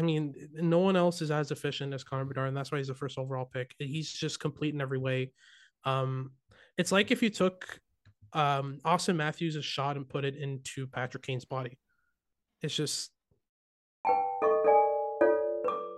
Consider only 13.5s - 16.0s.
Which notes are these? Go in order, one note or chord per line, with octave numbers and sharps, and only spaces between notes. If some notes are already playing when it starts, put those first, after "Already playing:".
B4 G5 A5
A4 D#5 C#6
A4 A#4 D5 G#5
F4 A4 C#5 D5
B4 D6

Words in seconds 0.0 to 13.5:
I mean, no one else is as efficient as Connor Bedard, and that's why he's the first overall pick. He's just complete in every way. Um, it's like if you took um, Austin Matthews' shot and put it into Patrick Kane's body. It's just,